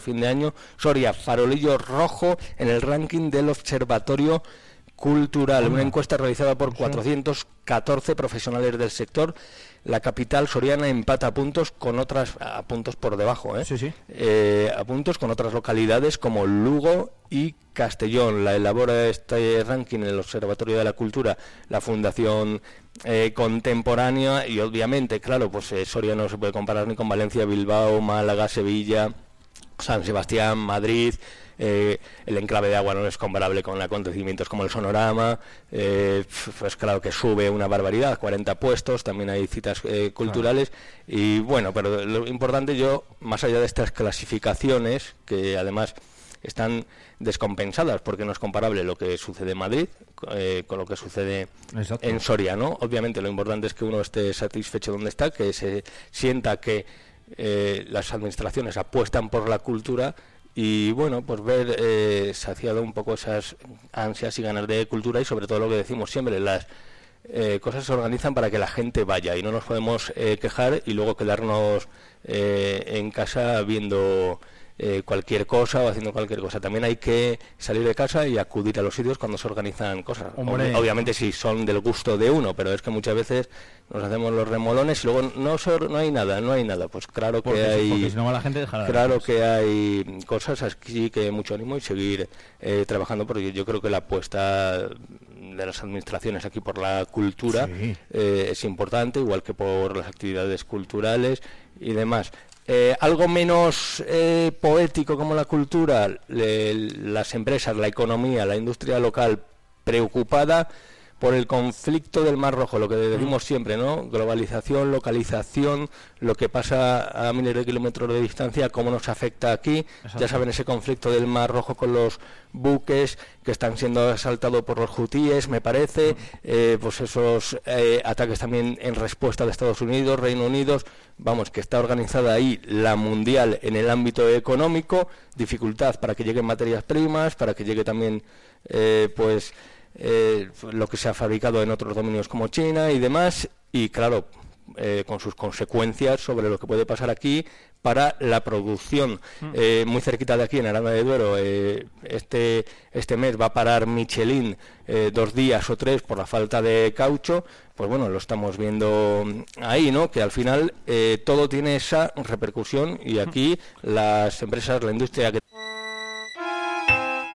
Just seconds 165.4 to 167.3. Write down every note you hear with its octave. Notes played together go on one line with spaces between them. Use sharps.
A3 B6
E4 F4 G#5
C4 E7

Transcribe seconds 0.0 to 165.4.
fin de año. Soria, farolillo rojo en el ranking del Observatorio Cultural, una encuesta realizada por 414 profesionales del sector. La capital soriana empata a puntos con otras a puntos por debajo, ¿eh? Eh, a puntos con otras localidades como Lugo y Castellón. La elabora este ranking en el Observatorio de la Cultura, la Fundación eh, Contemporánea y obviamente, claro, pues eh, Soria no se puede comparar ni con Valencia, Bilbao, Málaga, Sevilla, San Sebastián, Madrid. Eh, el enclave de agua no es comparable con acontecimientos como el sonorama, eh, pues claro que sube una barbaridad, 40 puestos, también hay citas eh, culturales y bueno, pero lo importante yo, más allá de estas clasificaciones, que además están descompensadas porque no es comparable lo que sucede en Madrid eh, con lo que sucede Exacto. en Soria, ¿no? Obviamente lo importante es que uno esté satisfecho donde está, que se sienta que eh, las administraciones apuestan por la cultura y bueno, pues ver eh, saciado un poco esas ansias y ganas de cultura y sobre todo lo que decimos siempre, las eh, cosas se organizan para que la gente vaya y no nos podemos eh, quejar y luego quedarnos eh, en casa viendo eh, cualquier cosa o haciendo cualquier cosa. También hay que salir de casa y acudir a los sitios cuando se organizan cosas. Hombre. Obviamente si son del gusto de uno, pero es que muchas veces nos hacemos los remolones y luego no, no hay nada, no hay nada. Pues claro que Porque, sí, hay... porque si no va la gente dejará de Claro que hay cosas aquí que mucho ánimo y seguir eh, trabajando porque yo creo que la apuesta de las administraciones aquí por la cultura Sí. eh, es importante, igual que por las actividades culturales y demás. Eh, algo menos eh, poético como la cultura, le- las empresas, la economía, la industria local preocupada por el conflicto del Mar Rojo, lo que decimos siempre, ¿no? Globalización, localización, lo que pasa a miles de kilómetros de distancia, cómo nos afecta aquí. Ya saben ese conflicto del Mar Rojo con los buques que están siendo asaltados por los hutíes, me parece, eh, pues esos eh, ataques también en respuesta de Estados Unidos, Reino Unido, vamos, que está organizada ahí la mundial en el ámbito económico, dificultad para que lleguen materias primas, para que llegue también, eh, pues, eh, lo que se ha fabricado en otros dominios como China y demás, y claro, eh, con sus consecuencias sobre lo que puede pasar aquí para la producción. Eh, muy cerquita de aquí, en Aranda de Duero, eh, este, este mes va a parar Michelin dos días o tres por la falta de caucho. Pues bueno, lo estamos viendo ahí, ¿no? Que al final eh, todo tiene esa repercusión y aquí las empresas, la industria que